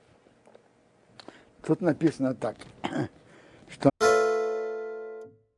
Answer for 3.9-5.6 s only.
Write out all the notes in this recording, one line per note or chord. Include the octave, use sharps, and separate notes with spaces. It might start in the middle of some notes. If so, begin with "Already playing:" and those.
A3 F4 A4 B4 C#5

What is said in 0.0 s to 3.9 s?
Тут написано так что